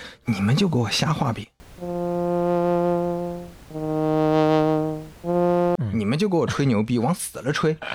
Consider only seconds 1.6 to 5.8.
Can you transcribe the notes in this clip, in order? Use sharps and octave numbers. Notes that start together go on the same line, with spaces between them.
F3
D#3
F3